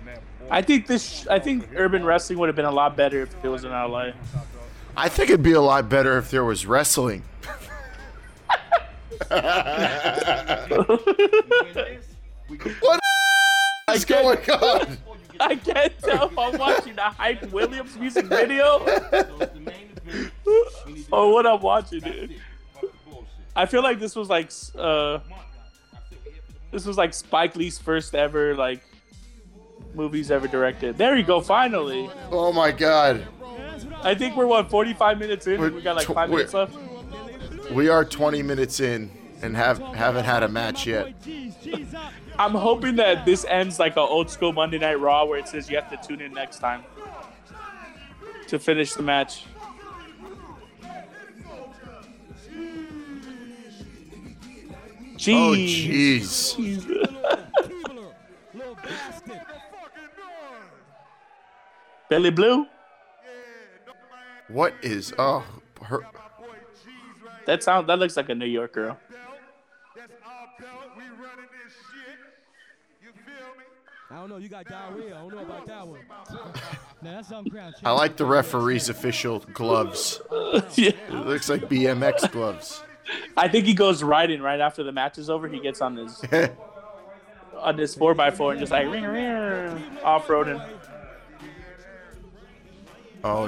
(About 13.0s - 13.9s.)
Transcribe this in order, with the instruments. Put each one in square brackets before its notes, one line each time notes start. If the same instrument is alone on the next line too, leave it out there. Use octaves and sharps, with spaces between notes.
[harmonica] G5